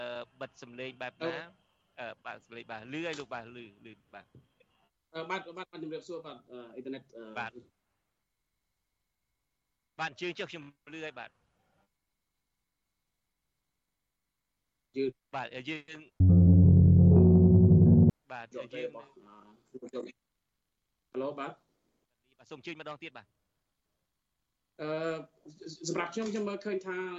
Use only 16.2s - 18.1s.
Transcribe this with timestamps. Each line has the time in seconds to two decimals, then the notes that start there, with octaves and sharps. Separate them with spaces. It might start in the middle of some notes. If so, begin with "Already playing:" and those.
Already playing: F#2
16.29 F3
16.47 F#2
16.64 C#3
16.81 F#2
16.99 F3
17.11 G#4
17.16 A#3 F#4
17.34 F#3
17.51 G#2
17.68 D#3
17.86 A#3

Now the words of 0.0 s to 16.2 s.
បិទសំឡេងបែបណាបាទស្លេកបាទលឺឲ្យលោកបាទលឺលឺបាទបាទបាទជំរាបសួរបាទអ៊ីនធឺណិតបាទបាទជឿចុះខ្ញុំលឺឲ្យបាទយឺបាទយើង